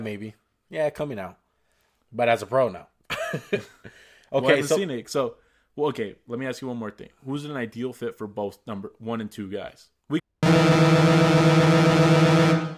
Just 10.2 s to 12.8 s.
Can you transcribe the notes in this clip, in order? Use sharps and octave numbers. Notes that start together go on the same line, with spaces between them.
D#3 E3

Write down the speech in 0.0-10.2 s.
maybe. Yeah, coming out. But as a pro now. okay, Well, so. So, well, okay. Let me ask you one more thing. Who's an ideal fit for both number one and two guys? We